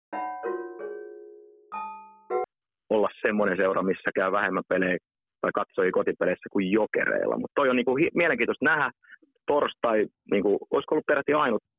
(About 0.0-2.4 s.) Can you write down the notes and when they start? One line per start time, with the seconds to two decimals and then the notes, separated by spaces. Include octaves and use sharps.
0.13 D#4 C#5 E5 F#5 B5
0.43 F4 F#4 A#4 C#5
0.79 G#4 C#5
1.72 A5 D#6
2.30 F#4 G#4 B4 E5 F#5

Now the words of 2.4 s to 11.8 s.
olla semmoinen seura, missä käy vähemmän pelejä tai katsoi kotipeleissä kuin jokereilla. Mutta toi on niinku hi- mielenkiintoista nähdä torstai, niinku, olisiko ollut peräti ainut